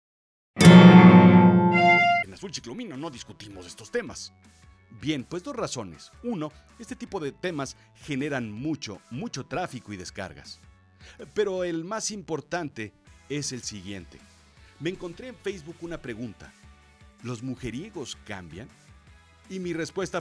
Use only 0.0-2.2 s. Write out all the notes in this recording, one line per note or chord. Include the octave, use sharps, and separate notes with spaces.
G#2 B2 F3 F#3 A4
F5